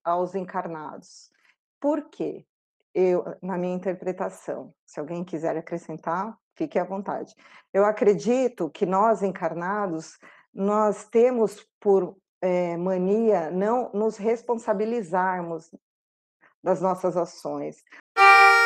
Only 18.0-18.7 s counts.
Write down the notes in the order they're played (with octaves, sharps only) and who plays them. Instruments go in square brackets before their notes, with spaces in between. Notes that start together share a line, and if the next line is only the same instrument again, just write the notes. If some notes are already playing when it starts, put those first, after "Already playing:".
[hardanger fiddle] G4 [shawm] A#4